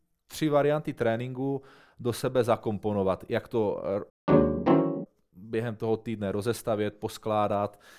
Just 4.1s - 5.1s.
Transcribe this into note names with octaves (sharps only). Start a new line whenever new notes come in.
D#2 C3 F#3 G#3 D4
D#3 E3 F#3 C4 C#4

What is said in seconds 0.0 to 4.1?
tři varianty tréninku do sebe zakomponovat, jak to